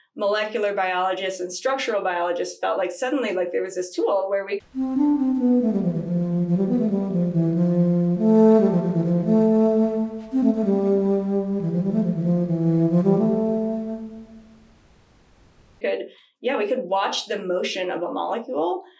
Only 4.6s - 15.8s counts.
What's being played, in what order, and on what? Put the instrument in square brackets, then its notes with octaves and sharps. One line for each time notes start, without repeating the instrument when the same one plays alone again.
[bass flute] C4
D4
C4
C4
B3
A3
G3
F3
E3
F3
F3
G3
B3
A3
G3
F3
E3
F3
A3
G3
F3
F3
E3
F3
A3
C4
A3
A3
G3
E3
F3
G3
A3
F3
E3
F3
E3
F3
G3
A3